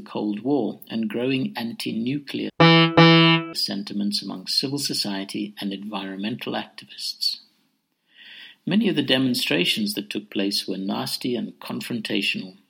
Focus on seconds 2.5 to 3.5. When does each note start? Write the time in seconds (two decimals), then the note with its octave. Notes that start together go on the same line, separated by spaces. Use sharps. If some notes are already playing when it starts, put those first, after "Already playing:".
2.60 E3
2.97 E3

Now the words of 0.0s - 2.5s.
Cold War and growing anti-nuclear